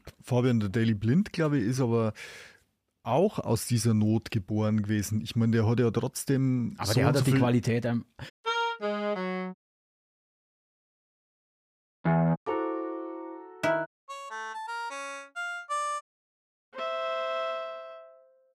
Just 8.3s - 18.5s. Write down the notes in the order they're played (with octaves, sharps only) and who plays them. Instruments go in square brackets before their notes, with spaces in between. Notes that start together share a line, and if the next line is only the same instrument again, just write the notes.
[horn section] A#4
G#3
F#3
[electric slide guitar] E2
[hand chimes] E4 C5 D6 [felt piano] F#4 A4 A#5
[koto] D#3 E4 [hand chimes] F#6
[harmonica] C#5
A3
A5
A#4
C#4
F5
D5
[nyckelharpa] C5 E5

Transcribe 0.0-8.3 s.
Fabian, der Daily Blind, glaube ich, ist aber auch aus dieser Not geboren gewesen. Ich meine, der hat ja trotzdem. aber so der hat ja so die Qualität ähm,